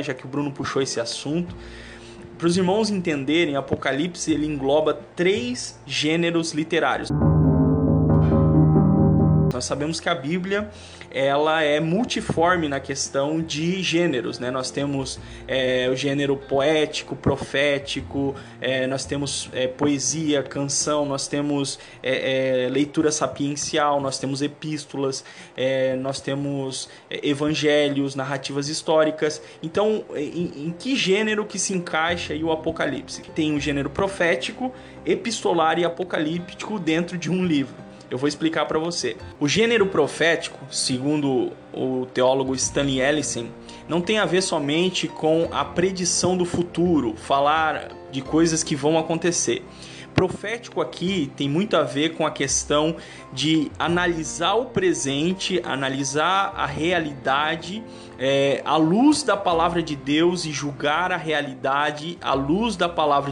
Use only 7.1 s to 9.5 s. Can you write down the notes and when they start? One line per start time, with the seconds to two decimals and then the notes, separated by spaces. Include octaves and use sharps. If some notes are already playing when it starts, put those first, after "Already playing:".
Already playing: D#2 D3
7.21 D#2
7.43 F1
7.66 F1
7.87 D#2
8.09 D#2
8.31 D#2
8.54 D#3
8.75 G3
8.98 D#2
9.20 D#2